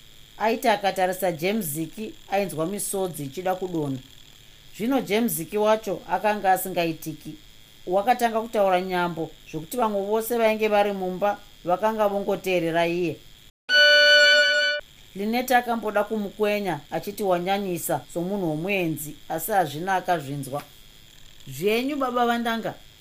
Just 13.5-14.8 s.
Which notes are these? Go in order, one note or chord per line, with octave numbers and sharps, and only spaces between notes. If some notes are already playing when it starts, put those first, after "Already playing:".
D5 F#6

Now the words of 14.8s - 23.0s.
Linete akamboda kumukwenya achiti wanyanyisa somunhu womuenzi asi hazvina akazvinzwa. Zvenyu baba vandanga